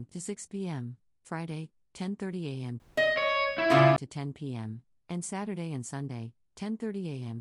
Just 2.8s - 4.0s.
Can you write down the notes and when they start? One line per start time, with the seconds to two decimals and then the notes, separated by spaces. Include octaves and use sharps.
2.97 D#5
3.17 C#5
3.58 E4
3.70 A#2 C#3 F4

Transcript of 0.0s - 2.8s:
to 6 p.m., Friday, 10:30 a.m.